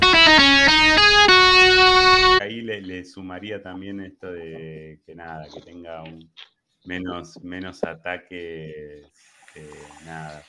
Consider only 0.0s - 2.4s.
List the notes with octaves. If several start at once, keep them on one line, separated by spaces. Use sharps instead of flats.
F#4
E4
D#4
C#4
D#4
G#4
F#4